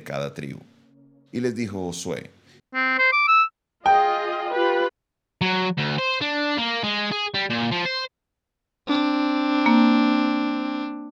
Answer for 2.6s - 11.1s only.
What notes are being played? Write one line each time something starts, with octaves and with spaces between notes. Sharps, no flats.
C4
C5
D6
E6
F4 G#4 D#5 G5
F4 G4 B4
F#3
D2
C5
D4
A#3
G#3
G#4
G3
A#2
F3
C5
C4 D4
A#3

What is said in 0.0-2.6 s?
cada tribu. Y les dijo Josué,